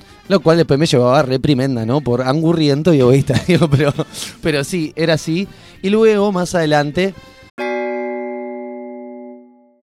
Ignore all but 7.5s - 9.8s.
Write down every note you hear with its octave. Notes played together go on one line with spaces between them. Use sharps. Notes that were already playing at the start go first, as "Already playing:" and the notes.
B3 F#4 D5 G#5 B6 C7